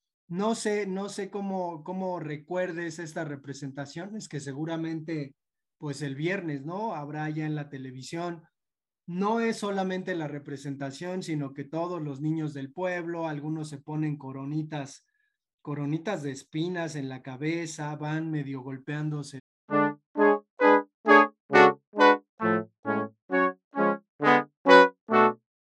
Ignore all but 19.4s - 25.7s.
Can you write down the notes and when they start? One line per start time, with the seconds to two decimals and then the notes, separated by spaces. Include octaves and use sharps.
19.71 D3 G#3 D4
20.16 G#3 D4 G#4 C#5
20.60 G#3 D4 G#4 B4
21.05 A3 D4 G#4 C#5
21.51 C#3 G#3 D4 F#4 A4
21.96 G#3 D4 F#4 B4
22.41 A2 F3 A3
22.85 A2 G#3 C#4
23.31 F#3 C#4 F#4 C#5
23.76 F3 G#3 C#4
24.21 D3 G#3 B3
24.65 F#3 C#4 F#4 B4
25.10 B2 A3 D4 F#4 A4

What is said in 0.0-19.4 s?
no sé, no sé cómo, cómo recuerdes estas representaciones que seguramente, pues el viernes, ¿no? Habrá ya en la televisión. No es solamente la representación, sino que todos los niños del pueblo, algunos se ponen coronitas, coronitas de espinas en la cabeza, van medio golpeándose